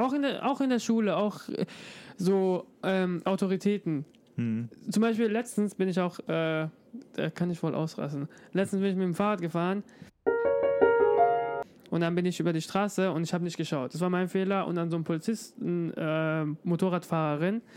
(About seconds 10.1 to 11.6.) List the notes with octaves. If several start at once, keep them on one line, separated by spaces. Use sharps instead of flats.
A#4
C#5
C#5
A#4
G#4
F5